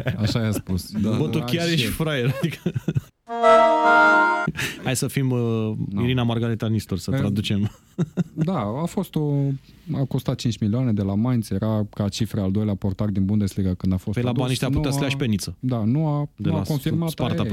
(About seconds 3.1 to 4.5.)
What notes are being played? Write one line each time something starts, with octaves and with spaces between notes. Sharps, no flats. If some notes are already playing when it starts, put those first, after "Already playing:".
A#3
E5
D#4
G#3 F5
F4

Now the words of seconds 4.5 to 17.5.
hai să fim uh, Irina Margareta Nistor, să Eh, traducem. Da, a fost o... A costat 5 milioane de la Mainz, era ca cifre al doilea portar din Bundesliga când a fost Pe la adus. banii ăștia Nu putea să le a- lași pe niță. Da, nu a, De nu la a confirmat Sparta aia e.